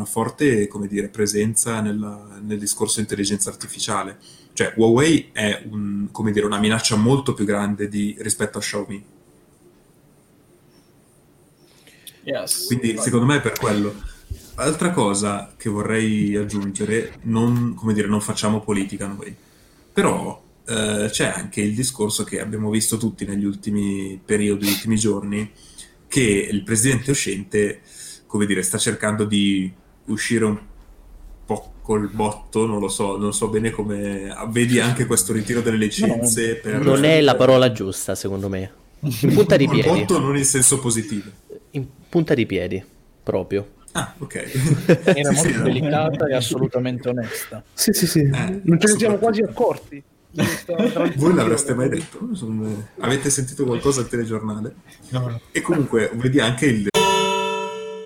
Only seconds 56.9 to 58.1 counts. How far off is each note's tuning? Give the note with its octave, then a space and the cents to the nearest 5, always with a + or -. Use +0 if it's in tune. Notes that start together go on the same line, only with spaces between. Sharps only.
G3 -25 A4 -5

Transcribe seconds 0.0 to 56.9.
forte dire, presenza nella, nel discorso intelligenza artificiale. Cioè, Huawei è un, dire, una minaccia molto più grande di, rispetto a Xiaomi. Yes. Quindi, secondo me, è per quello. Altra cosa che vorrei aggiungere, non, dire, non facciamo politica noi, però eh, c'è anche il discorso che abbiamo visto tutti negli ultimi periodi, negli ultimi giorni, che il presidente uscente, come dire, sta cercando di uscire un po' col botto, non lo so, non so bene come vedi anche questo ritiro delle licenze. No, per... Non è la parola giusta, secondo me. In punta di piedi. Botto non in senso positivo. In punta di piedi, proprio. Ah, ok. Era molto sì, delicata no? e assolutamente onesta. Sì, sì, sì. Eh, non ce ne siamo quasi accorti. Voi l'avreste mai detto? Avete sentito qualcosa al telegiornale? No, no. E comunque vedi anche il